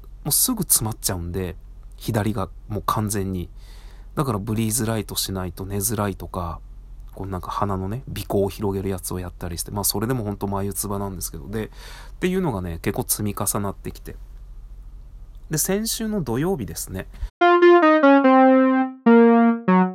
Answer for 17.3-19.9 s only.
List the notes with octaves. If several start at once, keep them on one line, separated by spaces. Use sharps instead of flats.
F4
F4
D#4
C#4
C4
A#3
F#3